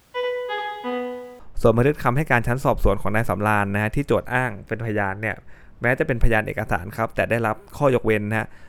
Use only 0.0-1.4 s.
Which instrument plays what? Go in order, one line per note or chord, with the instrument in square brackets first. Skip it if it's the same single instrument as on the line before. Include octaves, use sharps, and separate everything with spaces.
[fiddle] B4
G#4
B3